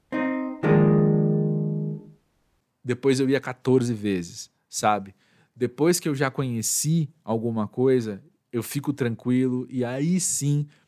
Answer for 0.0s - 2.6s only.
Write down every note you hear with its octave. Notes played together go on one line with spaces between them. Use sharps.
C4 D#4
D#3 F3 G#3 A#3 D4